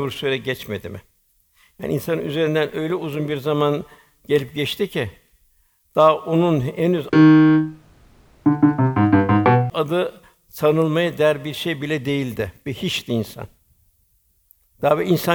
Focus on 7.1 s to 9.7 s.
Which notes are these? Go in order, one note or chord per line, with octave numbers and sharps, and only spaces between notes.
D#3
D3
D3
C3
G#2
G2
G#2
B2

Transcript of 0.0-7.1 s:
bir süre geçmedi mi? Yani insanın üzerinden öyle uzun bir zaman gelip geçti ki daha onun henüz